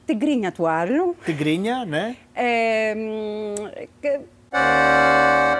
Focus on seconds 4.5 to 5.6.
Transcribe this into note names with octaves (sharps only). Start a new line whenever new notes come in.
D#2 C#4 C5 D5 F#5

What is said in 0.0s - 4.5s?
την κρίνια του άλλου. Την κρίνια, ναι. Ε, μ, και